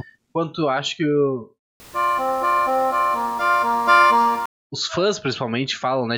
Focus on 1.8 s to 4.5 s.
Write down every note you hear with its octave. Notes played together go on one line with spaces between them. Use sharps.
F4 D5
C4
F4 D5
C4
F4 D5
A#3
F4 D5 F5
A#3
F4 D5 F5
A#3